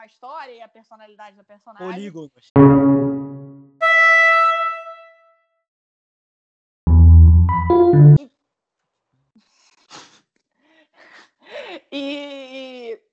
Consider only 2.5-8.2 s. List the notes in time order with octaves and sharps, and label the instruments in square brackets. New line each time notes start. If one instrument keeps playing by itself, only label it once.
[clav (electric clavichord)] C#3
[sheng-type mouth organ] E5
[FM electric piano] E2
F2
B5
F4
D3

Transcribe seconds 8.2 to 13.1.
E... E,